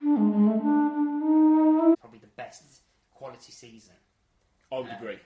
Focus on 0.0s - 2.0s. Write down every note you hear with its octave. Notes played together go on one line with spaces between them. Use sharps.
D4
G#3
G#3
A3
D4
D4
D#4
E4